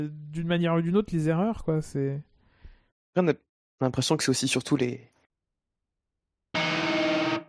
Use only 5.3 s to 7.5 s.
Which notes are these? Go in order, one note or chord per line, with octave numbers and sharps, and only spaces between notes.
E3 D#4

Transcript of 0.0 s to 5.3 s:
d'une manière ou d'une autre les erreurs quoi c'est On a l'impression que c'est aussi surtout les,